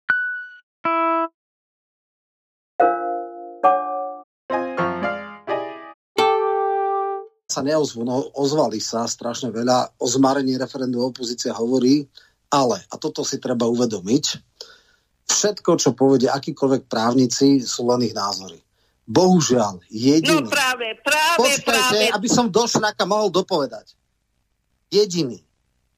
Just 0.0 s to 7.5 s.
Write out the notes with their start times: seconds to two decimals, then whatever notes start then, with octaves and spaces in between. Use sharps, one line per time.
0.10 F#6
0.85 E4
2.80 D4 F4 A#4 C5 F5
3.63 D4 C#5 F#5 A5 D6
4.50 C4 F4 D#5 G#5
4.77 F#2 F3 C4 F4 C#6 F6
5.02 G#3 D5 F5 F6
5.47 E4 G4 G#4 D5 D#5 G#5
6.18 G4 A4 G5 D6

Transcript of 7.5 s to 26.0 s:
sa neozvú, no ozvali sa strašne veľa, o zmarení referendu opozícia hovorí, ale, a toto si treba uvedomiť, všetko, čo povedia akýkoľvek právnici, sú len ich názory. Bohužiaľ, jediný... No práve, práve, Počkajte, práve. aby som do šľaka mohol dopovedať. Jediný,